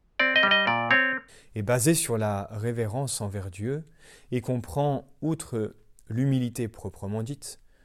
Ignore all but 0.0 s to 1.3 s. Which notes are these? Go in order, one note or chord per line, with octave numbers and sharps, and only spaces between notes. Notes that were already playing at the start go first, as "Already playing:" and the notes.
C4 D5
D#5
G3
D#5
A#2 D5
C4 C#5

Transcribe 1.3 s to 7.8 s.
est basée sur la révérence envers Dieu et comprend, outre l'humilité proprement dite,